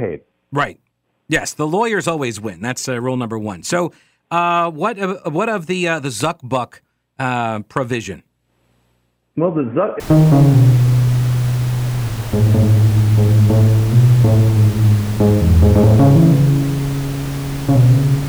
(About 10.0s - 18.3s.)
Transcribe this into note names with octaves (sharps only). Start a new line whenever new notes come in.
D#3
C#3
B2
A2
G#2
A2
G#2
A2
G#2
A2
G#2
A2
G#2
A2
G#2
A2
G#2
A2
G#2
A2
B2
A2
G#2
A2
G#2
G#2
E2
G#2
G#2
A2
C#3
E3
C#3
C#3
B2
C#3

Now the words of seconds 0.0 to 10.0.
paid. Right. Yes, the lawyers always win. That's uh, rule number one. So, uh, what what of the uh, the Zuck Buck uh, provision? Well, the Zuck,